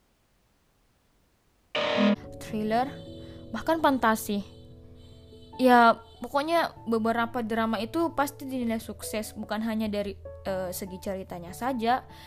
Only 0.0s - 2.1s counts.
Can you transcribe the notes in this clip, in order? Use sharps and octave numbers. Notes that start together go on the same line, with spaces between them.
A#4 D5 D#5
G#3 B3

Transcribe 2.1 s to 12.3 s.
thriller bahkan fantasi. Ya pokoknya beberapa drama itu pasti dinilai sukses bukan hanya dari uh, segi ceritanya saja